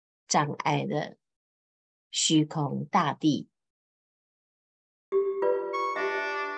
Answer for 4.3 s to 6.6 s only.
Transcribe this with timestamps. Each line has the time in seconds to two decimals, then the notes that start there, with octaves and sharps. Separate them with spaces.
5.12 G4
5.42 F4 B4 D5
5.73 C#6
5.96 D4 G4 E5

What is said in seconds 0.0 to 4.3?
障碍了虚空大地，